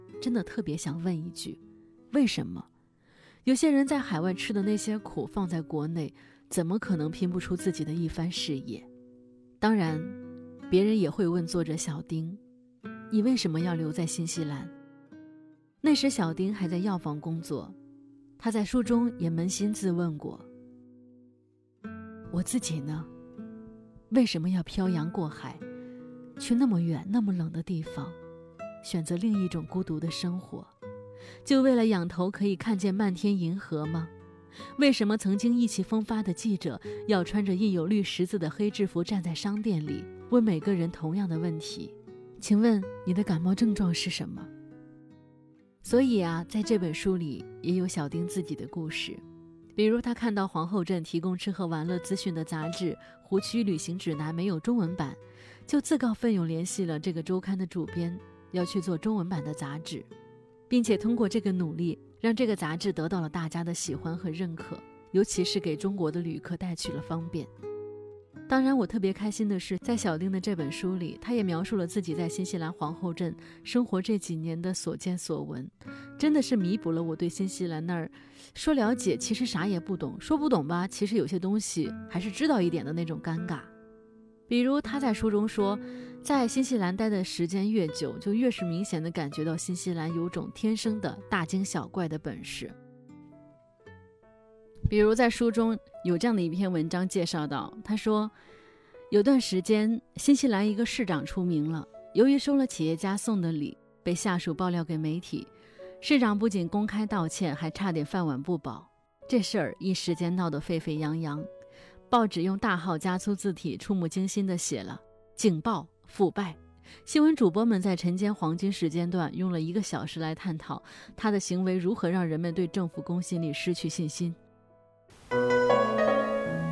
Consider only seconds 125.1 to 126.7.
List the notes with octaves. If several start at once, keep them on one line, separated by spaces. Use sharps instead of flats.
B2 B4
B4
A3 C#5
D#5
C#4 C#5
E2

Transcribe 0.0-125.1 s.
真的特别想问一句：为什么有些人在海外吃的那些苦，放在国内怎么可能拼不出自己的一番事业？当然，别人也会问作者小丁：你为什么要留在新西兰？那时小丁还在药房工作，他在书中也扪心自问过：我自己呢？为什么要漂洋过海，去那么远、那么冷的地方，选择另一种孤独的生活，就为了仰头可以看见漫天银河吗？为什么曾经意气风发的记者要穿着印有绿十字的黑制服站在商店里，问每个人同样的问题：“请问你的感冒症状是什么？”所以啊，在这本书里也有小丁自己的故事。比如，他看到皇后镇提供吃喝玩乐资讯的杂志《湖区旅行指南》没有中文版，就自告奋勇联系了这个周刊的主编，要去做中文版的杂志，并且通过这个努力，让这个杂志得到了大家的喜欢和认可，尤其是给中国的旅客带去了方便。当然，我特别开心的是，在小丁的这本书里，他也描述了自己在新西兰皇后镇生活这几年的所见所闻，真的是弥补了我对新西兰那儿说了解，其实啥也不懂；说不懂吧，其实有些东西还是知道一点的那种尴尬。比如他在书中说，在新西兰待的时间越久，就越是明显的感觉到新西兰有种天生的大惊小怪的本事。比如在书中有这样的一篇文章介绍到，他说，有段时间新西兰一个市长出名了，由于收了企业家送的礼，被下属爆料给媒体，市长不仅公开道歉，还差点饭碗不保，这事儿一时间闹得沸沸扬扬。报纸用大号加粗字体，触目惊心地写了“警报：腐败”。新闻主播们在晨间黄金时间段用了一个小时来探讨他的行为如何让人们对政府公信力失去信心，